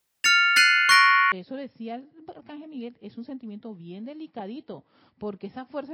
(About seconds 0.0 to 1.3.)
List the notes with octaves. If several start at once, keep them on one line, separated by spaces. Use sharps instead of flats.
F6 A6 C#7 F7
F#6 A6 C7 D#7 F#7
C#6 F#6 A#6 D7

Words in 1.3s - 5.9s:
eso decía el Arcángel Miguel, es un sentimiento bien delicadito, porque esa fuerza